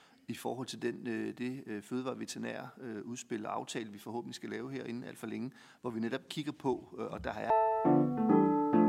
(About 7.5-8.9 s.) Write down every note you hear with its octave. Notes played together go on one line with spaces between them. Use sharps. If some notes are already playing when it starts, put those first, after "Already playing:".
Already playing: A4 E5 A5
D3 F3 B3
A3
E3 G3 D4 A4
F3 A3 D4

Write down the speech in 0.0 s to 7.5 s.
i forhold til den, øh, det øh, fødevareveterinære øh, udspil og aftale, vi forhåbentlig skal lave her inden alt for længe, hvor vi netop kigger på, og der har jeg